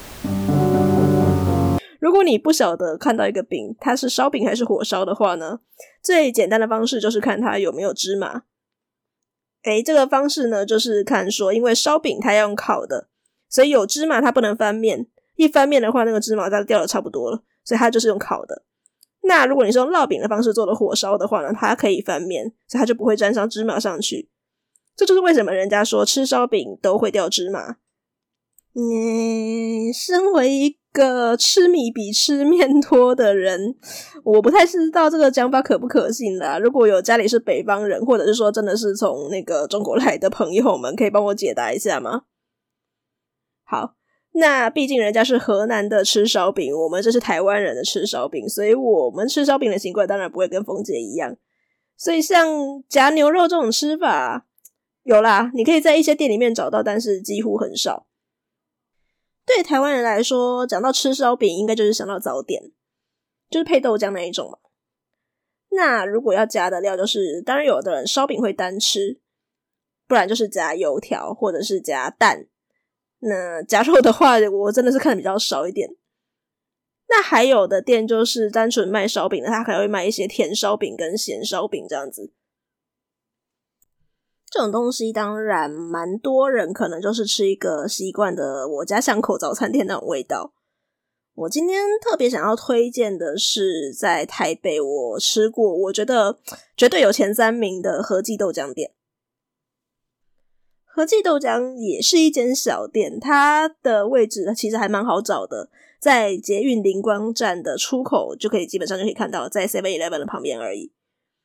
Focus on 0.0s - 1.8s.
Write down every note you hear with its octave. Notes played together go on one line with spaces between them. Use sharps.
G2
D3 F#3
G2
D3 F#3
F#2
C#3 F3 A#3 C#4